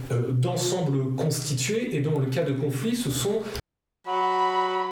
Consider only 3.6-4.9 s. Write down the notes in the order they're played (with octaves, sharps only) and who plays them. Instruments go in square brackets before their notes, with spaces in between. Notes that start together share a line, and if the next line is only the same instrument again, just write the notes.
[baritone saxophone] F#3 [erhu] B5